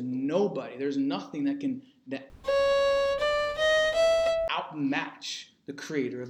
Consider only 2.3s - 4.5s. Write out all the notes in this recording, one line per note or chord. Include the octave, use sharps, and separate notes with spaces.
C#5
D5
D#5
E5